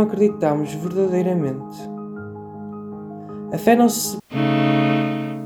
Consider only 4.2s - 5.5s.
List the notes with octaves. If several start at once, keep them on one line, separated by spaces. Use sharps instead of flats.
C#3 A3 D#4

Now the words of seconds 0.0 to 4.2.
acreditamos verdadeiramente. A fé não se